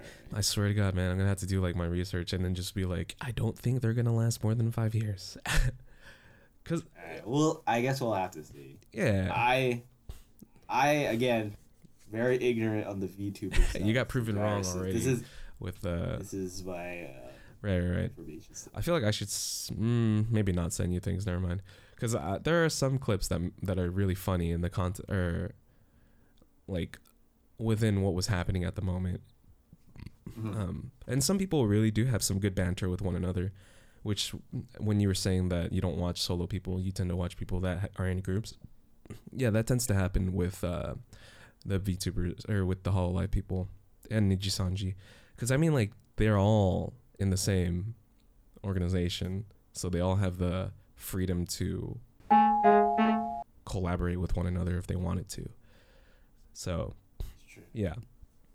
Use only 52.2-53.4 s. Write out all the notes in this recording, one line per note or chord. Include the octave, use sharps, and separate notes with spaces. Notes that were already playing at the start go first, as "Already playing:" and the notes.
A3 G#5
G#3 F5
A3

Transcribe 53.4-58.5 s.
collaborate with one another if they wanted to. So yeah,